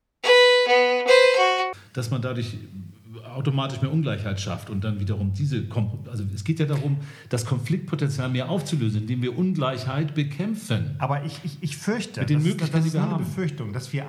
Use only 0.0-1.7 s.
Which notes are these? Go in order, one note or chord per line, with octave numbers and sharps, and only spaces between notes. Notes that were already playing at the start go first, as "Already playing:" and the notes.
B4
B3
B4 C5
F#4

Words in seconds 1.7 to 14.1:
dass man dadurch automatisch mehr Ungleichheit schafft und dann wiederum diese, also es geht ja darum, das Konfliktpotenzial mehr aufzulösen, indem wir Ungleichheit bekämpfen. Aber ich, ich, ich fürchte, Mit den das, Möglichkeiten, das ist eine Befürchtung, dass wir